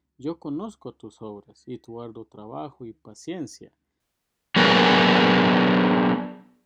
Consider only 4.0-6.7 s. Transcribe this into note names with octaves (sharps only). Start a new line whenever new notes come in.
F#3 B3 D4 G#4 A#4 B4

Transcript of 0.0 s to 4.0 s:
yo conozco tus obras y tu arduo trabajo y paciencia,